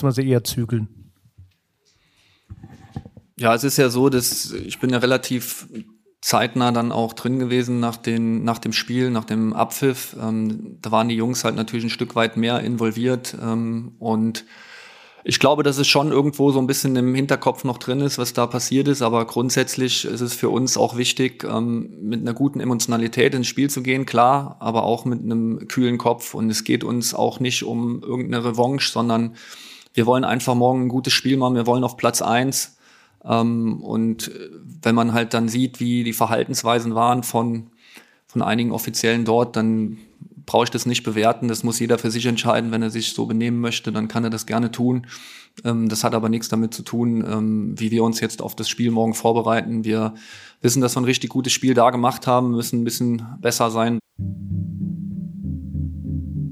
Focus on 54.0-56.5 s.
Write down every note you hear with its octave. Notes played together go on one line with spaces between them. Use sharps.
G2 E3 G3
G2 E3 G3
G2 E3 G3
G2
E3 G3
E2 D3 G3 C4
E2 D3 G3 C4
E2 D3 G3 C4
D3 G3 C4